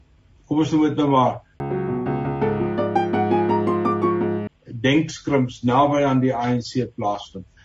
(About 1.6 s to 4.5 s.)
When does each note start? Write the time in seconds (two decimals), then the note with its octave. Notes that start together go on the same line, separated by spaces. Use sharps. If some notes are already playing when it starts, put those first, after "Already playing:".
Already playing: C#2
1.71 F#3
1.88 B2
2.06 C#2
2.24 C#2
2.41 G#2 A4
2.60 F3
2.78 G#2 D5
2.95 F3 G5
3.13 G#2 F#5
3.30 F3 G#5
3.49 G#2 A#5
3.66 F3 C6
3.85 G#2 D6
4.02 F3 C#6
4.20 G#2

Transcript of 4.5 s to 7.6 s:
denkskrimps naby aan die ANC plaasvind.